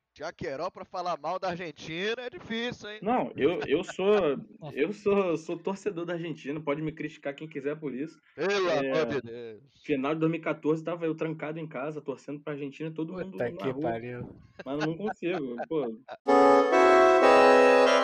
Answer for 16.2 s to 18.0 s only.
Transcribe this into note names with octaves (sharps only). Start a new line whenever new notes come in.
B3 C#4 G#4 A4
E4 F#4 C5 E5 C#6
C4 G#4 B4 C#5 D#5 E6
B4 C#5 D5 E5 C6 F6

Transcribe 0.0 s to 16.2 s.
Jaqueró para falar mal da Argentina é difícil, hein? Não, eu, eu sou eu sou, sou torcedor da Argentina, pode me criticar quem quiser por isso. Pelo é, amor de Deus. Final de 2014 tava eu trancado em casa torcendo pra Argentina, todo mundo Puta que rua, pariu. Mas não consigo. Pô,